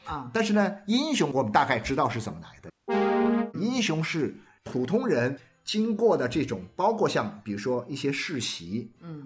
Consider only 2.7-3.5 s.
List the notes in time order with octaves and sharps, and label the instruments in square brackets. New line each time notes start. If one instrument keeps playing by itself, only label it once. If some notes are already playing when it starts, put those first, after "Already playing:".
[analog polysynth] G#3 A#3 [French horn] G4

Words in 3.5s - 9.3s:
英雄是普通人经过的这种，包括像比如说一些世袭，嗯。